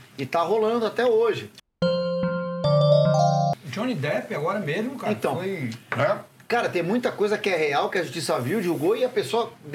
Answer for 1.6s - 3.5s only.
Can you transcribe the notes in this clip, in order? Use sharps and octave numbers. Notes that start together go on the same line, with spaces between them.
F3 C5
F3
D3 D5
D5
D#5
F3
G5
F5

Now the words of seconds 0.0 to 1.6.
E tá rolando até hoje.